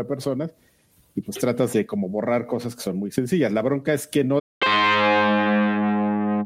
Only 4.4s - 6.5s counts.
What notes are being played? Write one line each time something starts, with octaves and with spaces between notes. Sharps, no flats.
G#2 C5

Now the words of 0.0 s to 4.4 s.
de personas, y pues tratas de como borrar cosas que son muy sencillas. La bronca es que no